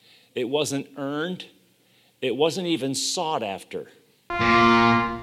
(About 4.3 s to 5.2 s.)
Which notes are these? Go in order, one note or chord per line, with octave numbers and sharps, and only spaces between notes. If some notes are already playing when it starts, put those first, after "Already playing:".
Already playing: F4
A#2